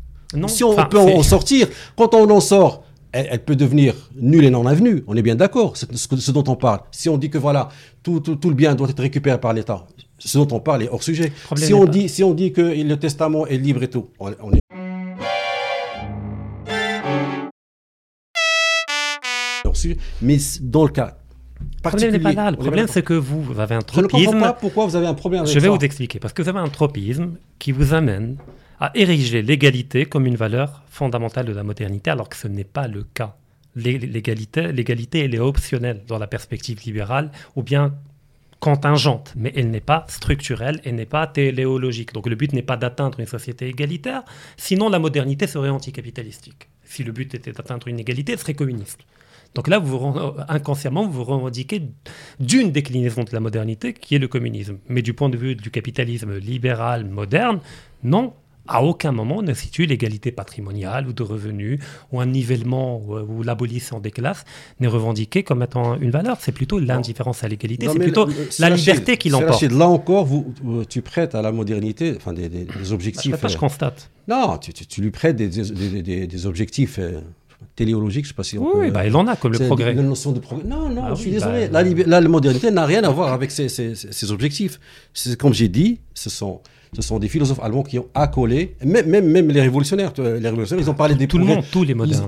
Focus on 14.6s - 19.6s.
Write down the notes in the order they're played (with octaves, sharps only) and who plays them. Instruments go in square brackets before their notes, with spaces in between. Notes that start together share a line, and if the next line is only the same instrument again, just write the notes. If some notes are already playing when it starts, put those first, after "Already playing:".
[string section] F#3
B4 C#5 D5 F5 G5 G#5
G#1 D2
G#3 A4 F5 G5 A6 B6
C#3 F#3 C#4 D4 G4 A4
[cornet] E5
D4
B3